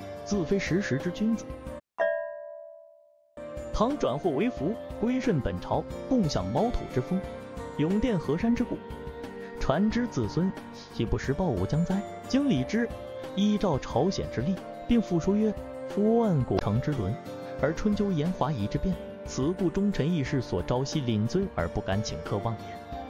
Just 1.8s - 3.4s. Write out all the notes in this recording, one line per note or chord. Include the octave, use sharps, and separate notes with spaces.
D5 E5 B5